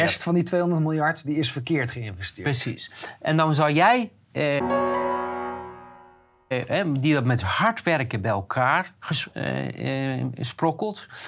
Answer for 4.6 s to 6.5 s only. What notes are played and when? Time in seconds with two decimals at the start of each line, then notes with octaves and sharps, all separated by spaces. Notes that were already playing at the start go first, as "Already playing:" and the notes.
Already playing: E2 B2 F#3
4.70 C#5
4.94 B5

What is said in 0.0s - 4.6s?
rest van die 200 miljard die is verkeerd geïnvesteerd. Precies. En dan zou jij, eh,